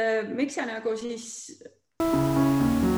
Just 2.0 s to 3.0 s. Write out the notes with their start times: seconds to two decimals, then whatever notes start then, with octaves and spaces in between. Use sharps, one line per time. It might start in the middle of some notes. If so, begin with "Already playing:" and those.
Already playing: E4
2.13 C#3
2.36 C#4
2.59 D#2
2.83 F#3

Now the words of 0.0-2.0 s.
äh, miks sa nagu siis